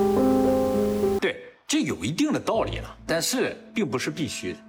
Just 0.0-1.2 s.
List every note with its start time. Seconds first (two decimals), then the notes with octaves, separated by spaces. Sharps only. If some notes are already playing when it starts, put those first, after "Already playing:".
Already playing: G#3 G4
0.16 C4
0.45 C5
0.74 G#3
1.02 G4